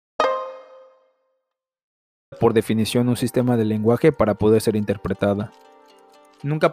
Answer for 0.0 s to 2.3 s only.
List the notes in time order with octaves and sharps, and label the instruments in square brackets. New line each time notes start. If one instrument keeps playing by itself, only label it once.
[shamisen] C5 D#5